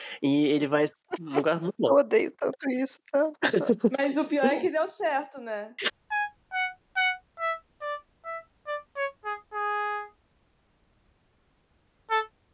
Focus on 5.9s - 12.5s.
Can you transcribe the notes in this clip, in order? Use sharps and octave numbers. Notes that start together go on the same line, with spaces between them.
G#5
F#5
F#5
E5
D5
E5
D5
C#5
G#4
G#4
A4